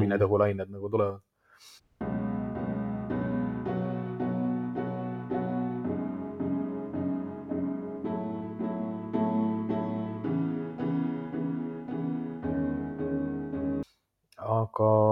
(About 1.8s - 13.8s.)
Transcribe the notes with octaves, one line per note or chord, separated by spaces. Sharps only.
C#2 B2 F#3 B3
C#2 B2 F#3 B3
C#2 B2 F#3 B3
B2 F#3 B3 F#4
B2 F#3 B3 F#4
B2 F#3 B3 F#4
B2 F#3 B3 F#4
F#2 C#3 G#3 D#4
F#2 C#3 G#3 D#4
F#2 C#3 G#3 D#4
F#2 C#3 G#3 D#4
A2 F#3 A3 E4
A2 F#3 A3 E4
A2 F#3 A3 E4
A2 F#3 A3 E4
C#3 E3 B3
C#3 E3 B3
C#3 E3 B3
C#3 E3 B3
E2 D#3 G#3 C#4
E2 D#3 G#3 C#4
E2 D#3 G#3 C#4